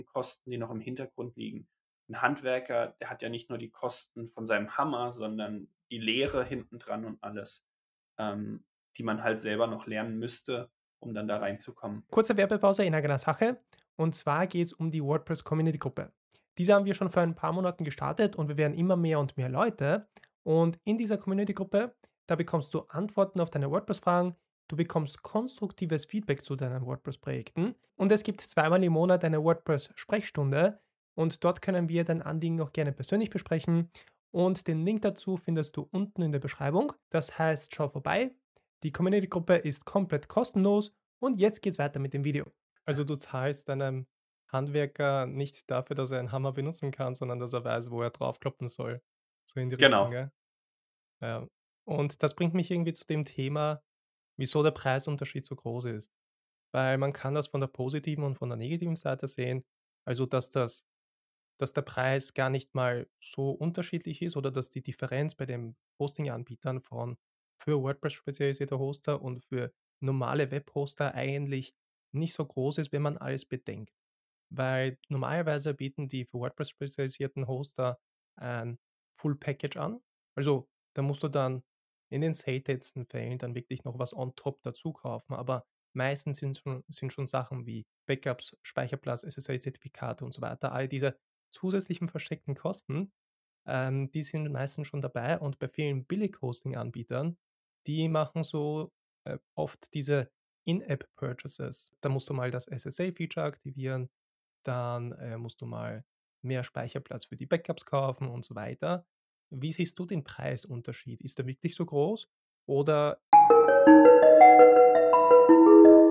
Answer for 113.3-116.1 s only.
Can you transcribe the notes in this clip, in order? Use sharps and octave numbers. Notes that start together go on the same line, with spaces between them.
G#5
A#4
C#5
D#4
B4
D#5
F#5
B4
B4
E5
B5
B4
E4
G#4
D#5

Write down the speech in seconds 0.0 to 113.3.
Kosten, die noch im Hintergrund liegen. Ein Handwerker, der hat ja nicht nur die Kosten von seinem Hammer, sondern die Lehre hinten dran und alles, ähm, die man halt selber noch lernen müsste, um dann da reinzukommen. Kurze Werbepause in eigener Sache. Und zwar geht es um die WordPress Community Gruppe. Diese haben wir schon vor ein paar Monaten gestartet und wir werden immer mehr und mehr Leute. Und in dieser Community Gruppe da bekommst du Antworten auf deine WordPress-Fragen, du bekommst konstruktives Feedback zu deinen WordPress-Projekten und es gibt zweimal im Monat eine WordPress-Sprechstunde und dort können wir dein Anliegen auch gerne persönlich besprechen und den Link dazu findest du unten in der Beschreibung. Das heißt, schau vorbei. Die Community-Gruppe ist komplett kostenlos und jetzt geht's weiter mit dem Video. Also du zahlst deinem Handwerker nicht dafür, dass er einen Hammer benutzen kann, sondern dass er weiß, wo er draufkloppen soll. So in die genau. Richtung, gell? Ja. Und das bringt mich irgendwie zu dem Thema, wieso der Preisunterschied so groß ist. Weil man kann das von der positiven und von der negativen Seite sehen. Also, dass das dass der Preis gar nicht mal so unterschiedlich ist oder dass die Differenz bei den Hosting-Anbietern von für WordPress spezialisierte Hoster und für normale Webhoster eigentlich nicht so groß ist, wenn man alles bedenkt. Weil normalerweise bieten die für WordPress spezialisierten Hoster ein Full Package an. Also, da musst du dann in den seltensten Fällen dann wirklich noch was on top dazu kaufen. Aber Meistens sind schon sind schon Sachen wie Backups, Speicherplatz, SSL-Zertifikate und so weiter. All diese zusätzlichen versteckten Kosten, ähm, die sind meistens schon dabei und bei vielen Billig-Hosting-Anbietern, die machen so, äh, oft diese In-App-Purchases. Da musst du mal das SSL-Feature aktivieren, dann, äh, musst du mal mehr Speicherplatz für die Backups kaufen und so weiter. Wie siehst du den Preisunterschied? Ist der wirklich so groß? Oder